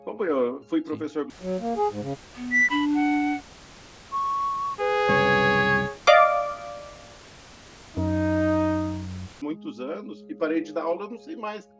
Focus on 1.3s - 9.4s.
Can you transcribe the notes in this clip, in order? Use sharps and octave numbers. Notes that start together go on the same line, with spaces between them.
F#3
A#3
G#4
G#2
C#3
B3
B6
D4 B5
F#5
C#6
G#4 B4
C2 F#2 C#3 C#5
D5 D#5 F5 D6
F#2 D#4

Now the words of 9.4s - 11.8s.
muitos anos e parei de dar aula, eu não sei mais.